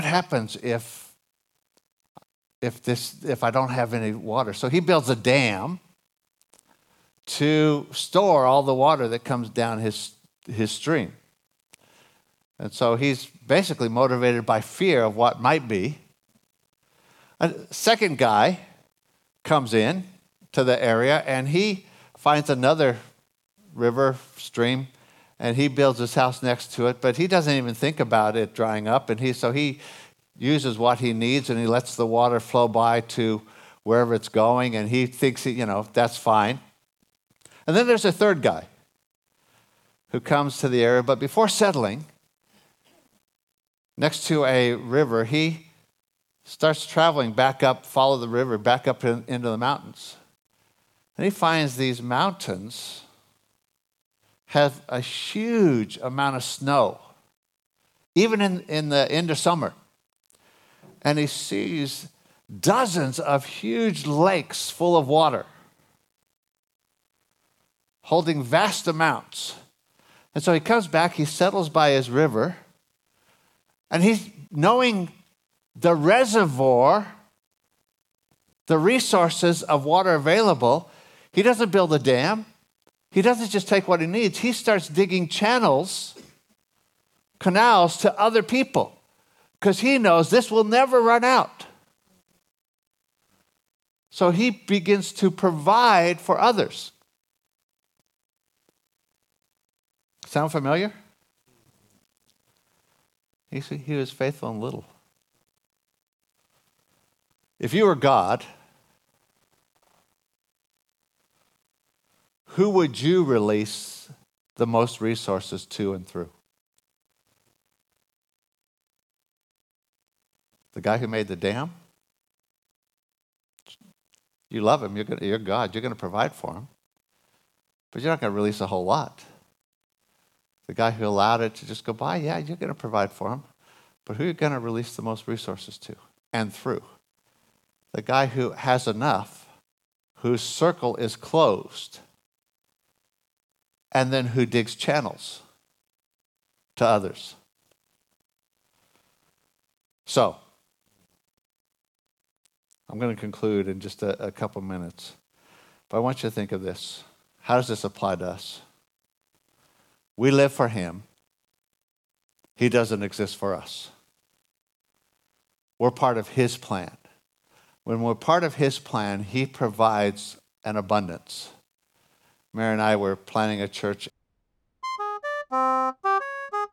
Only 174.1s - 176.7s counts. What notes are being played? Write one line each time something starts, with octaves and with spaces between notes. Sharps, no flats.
C6
G#4
D5
C4
G4
C#5
G#4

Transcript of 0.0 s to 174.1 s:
happens if if this if I don't have any water? So he builds a dam to store all the water that comes down his his stream. And so he's basically motivated by fear of what might be. A second guy comes in to the area and he finds another river, stream, and he builds his house next to it, but he doesn't even think about it drying up. And he, so he uses what he needs and he lets the water flow by to wherever it's going, and he thinks, you know, that's fine. And then there's a third guy who comes to the area, but before settling next to a river, he starts traveling back up, follow the river, back up in, into the mountains. And he finds these mountains have a huge amount of snow, even in, in the end of summer. And he sees dozens of huge lakes full of water, holding vast amounts. And so he comes back, he settles by his river, and he's knowing the reservoir, the resources of water available. He doesn't build a dam. He doesn't just take what he needs, he starts digging channels, canals to other people because he knows this will never run out. So he begins to provide for others. Sound familiar? He, he was faithful in little. If you were God, who would you release the most resources to and through? The guy who made the dam? You love him, you're, gonna, you're God, you're going to provide for him. But you're not going to release a whole lot. The guy who allowed it to just go by, yeah, you're going to provide for him. But who are you going to release the most resources to and through? The guy who has enough, whose circle is closed, and then who digs channels to others. So, I'm going to conclude in just a, a couple minutes. But I want you to think of this. How does this apply to us? We live for Him, He doesn't exist for us. We're part of His plan. When we're part of His plan, He provides an abundance. Mary and I were planning a church